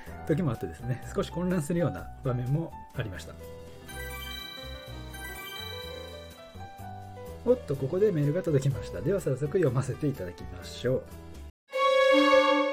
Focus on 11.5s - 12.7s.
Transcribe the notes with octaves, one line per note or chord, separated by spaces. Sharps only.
C5 C#5
D4